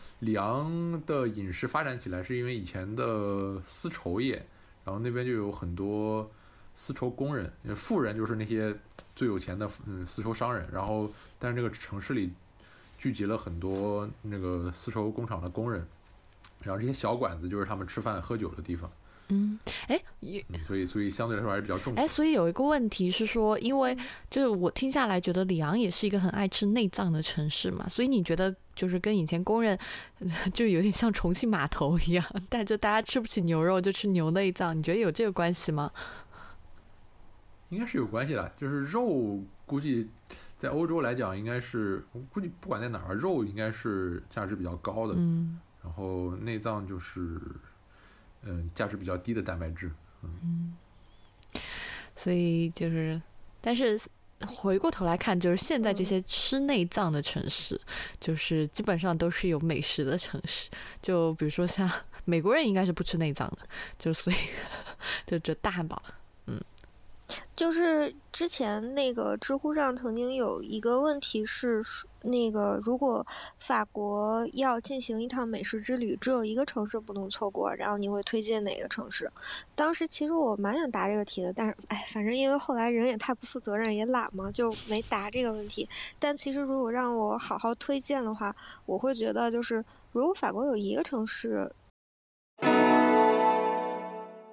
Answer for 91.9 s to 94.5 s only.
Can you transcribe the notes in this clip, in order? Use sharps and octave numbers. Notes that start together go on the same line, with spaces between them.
F#3 A3 B3 D#4 A4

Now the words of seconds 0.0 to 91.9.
里昂的饮食发展起来，是因为以前的丝绸业，然后那边就有很多丝绸工人，富人就是那些最有钱的嗯丝绸商人，然后但是这个城市里聚集了很多那个丝绸工厂的工人，然后这些小馆子就是他们吃饭喝酒的地方。嗯，哎，所以所以相对来说还是比较重。哎，所以有一个问题是说，因为就是我听下来觉得里昂也是一个很爱吃内脏的城市嘛，所以你觉得就是跟以前工人就有点像重庆码头一样， 但就大家吃不起牛肉就吃牛内脏，你觉得有这个关系吗？应该是有关系的，就是肉估计在欧洲来讲，应该是估计不管在哪儿，肉应该是价值比较高的，嗯，然后内脏就是。嗯，价值比较低的蛋白质，嗯，所以就是，但是回过头来看，就是现在这些吃内脏的城市，就是基本上都是有美食的城市。就比如说像美国人应该是不吃内脏的，就所以就这大汉堡，嗯。就是之前那个知乎上曾经有一个问题是，那个如果法国要进行一趟美食之旅，只有一个城市不能错过，然后你会推荐哪个城市？当时其实我蛮想答这个题的，但是哎，反正因为后来人也太不负责任，也懒嘛，就没答这个问题。但其实如果让我好好推荐的话，我会觉得就是如果法国有一个城市，